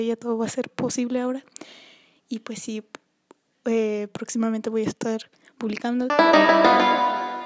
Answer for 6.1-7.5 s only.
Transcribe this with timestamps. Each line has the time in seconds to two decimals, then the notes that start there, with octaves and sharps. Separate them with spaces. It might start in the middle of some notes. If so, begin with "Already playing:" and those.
Already playing: D4
6.19 E4
6.33 G3 D#4
6.49 E4
6.64 B3 F4
6.80 F4